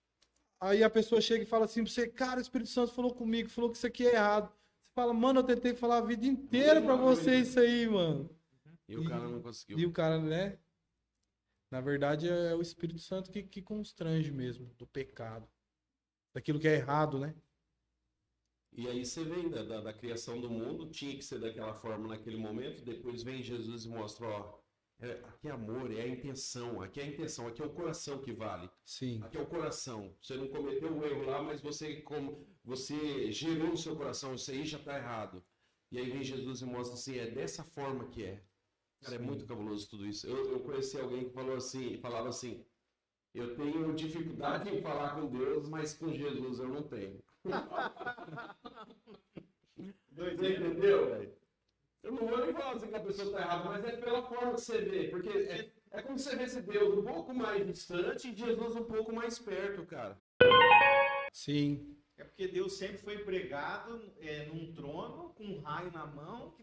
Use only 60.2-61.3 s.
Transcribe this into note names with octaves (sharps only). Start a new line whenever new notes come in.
B4
C6
A#5
G#5
C#5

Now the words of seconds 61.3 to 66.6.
Sim. É porque Deus sempre foi pregado é, num trono, com um raio na mão, que